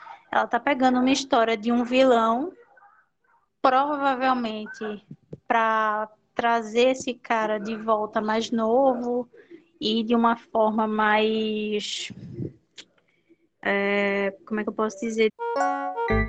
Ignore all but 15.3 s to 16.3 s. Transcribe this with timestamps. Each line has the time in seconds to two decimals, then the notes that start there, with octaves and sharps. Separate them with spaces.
15.40 A#4
15.56 C#4 C#5 F#5
15.96 A#4
16.08 G#1 A3 G4 B6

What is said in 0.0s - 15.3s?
Ela tá pegando uma história de um vilão, provavelmente para trazer esse cara de volta mais novo e de uma forma mais. É, como é que eu posso dizer?